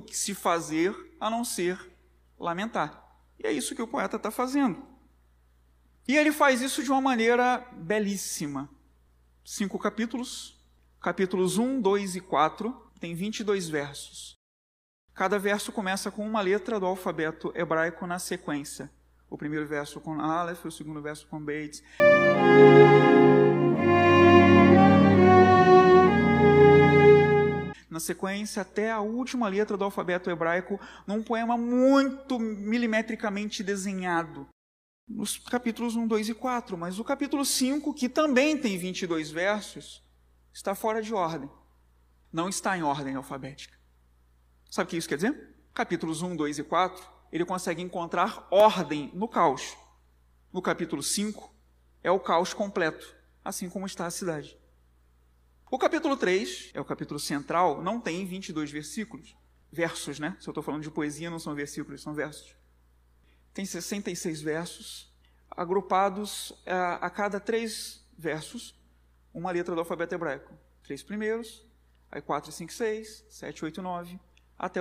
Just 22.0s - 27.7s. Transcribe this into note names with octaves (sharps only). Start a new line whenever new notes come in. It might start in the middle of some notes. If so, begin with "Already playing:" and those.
Already playing: D3 G3 C4 F4 D5
G#4
G2 D#3 G3 A#3 C#4 F4
G4
F#4
F2 D3 F#3 A#3
G#4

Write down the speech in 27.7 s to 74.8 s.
Na sequência, até a última letra do alfabeto hebraico, num poema muito milimetricamente desenhado. Nos capítulos 1, 2 e 4. Mas o capítulo 5, que também tem 22 versos, está fora de ordem não está em ordem alfabética. Sabe o que isso quer dizer? Capítulos 1, 2 e 4, ele consegue encontrar ordem no caos. No capítulo 5, é o caos completo, assim como está a cidade. O capítulo 3, é o capítulo central, não tem 22 versículos. Versos, né? Se eu estou falando de poesia, não são versículos, são versos. Tem 66 versos, agrupados a, a cada três versos, uma letra do alfabeto hebraico. Três primeiros, aí 4, 5, 6, 7, 8, 9, até